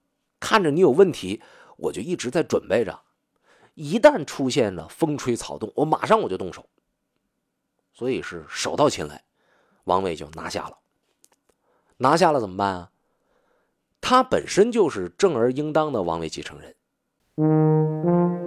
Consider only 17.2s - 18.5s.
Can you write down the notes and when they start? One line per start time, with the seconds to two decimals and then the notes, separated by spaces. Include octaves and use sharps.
17.38 D#3
18.04 F3